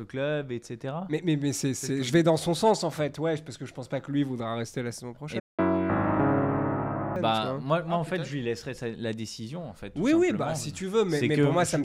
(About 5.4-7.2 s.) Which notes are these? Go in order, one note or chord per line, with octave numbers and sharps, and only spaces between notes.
F#2 E4
G#1
D#4
C#3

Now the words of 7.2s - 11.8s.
tu bah, moi, moi Ah, en fait, je lui laisserai sa- la décision, en fait. tout oui, oui, bah si tu veux, mais, mais que pour moi, je- ça me